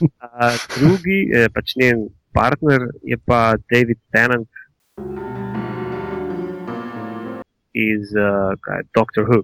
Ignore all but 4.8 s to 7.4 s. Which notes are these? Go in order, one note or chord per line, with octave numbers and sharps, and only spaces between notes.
C#2 F#3
G2 G3
B2
G2 G3
G#2 F3 G#3
F#3
D#2
G2 G3
F#3 D4
F3
F#3
A#2 A#3 B3
A2
C4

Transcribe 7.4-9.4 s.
iz uh, kaj, Doctor Who.